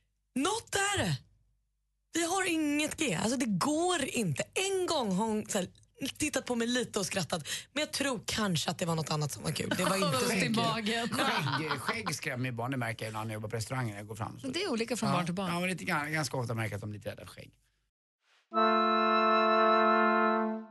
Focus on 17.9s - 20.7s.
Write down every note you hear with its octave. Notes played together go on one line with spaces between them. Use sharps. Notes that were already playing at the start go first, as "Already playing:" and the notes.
A3 F4 E6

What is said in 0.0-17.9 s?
Något är det. Vi har inget G. Alltså det går inte. En gång har hon så här, tittat på mig lite och skrattat. Men jag tror kanske att det var något annat som var kul. Det var inte så kul. Skägg, skägg skrämmer ju barn, det märker jag när jag jobbar på restauranger när jag går fram. Så. Det är olika från ja, barn till barn. Ja, men lite ganska ofta märker jag att de är lite rädda för skägg.